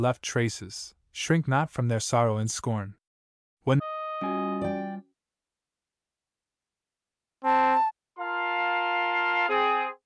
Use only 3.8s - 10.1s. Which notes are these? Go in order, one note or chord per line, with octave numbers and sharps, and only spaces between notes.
D#5
G3 C#4 F4 F#4 G#5
D5 G5
C4 A5
F4 A#4 F5 A5 C6
C4 G#4